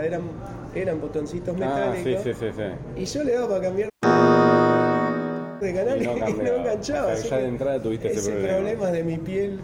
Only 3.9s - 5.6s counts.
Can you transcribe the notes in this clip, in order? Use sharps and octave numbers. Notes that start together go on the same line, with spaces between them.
E2 A#2 D#4 F#4